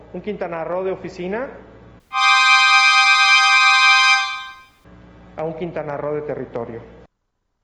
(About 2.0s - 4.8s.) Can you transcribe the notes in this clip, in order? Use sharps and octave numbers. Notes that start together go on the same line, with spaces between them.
G5 C6 D6 D#6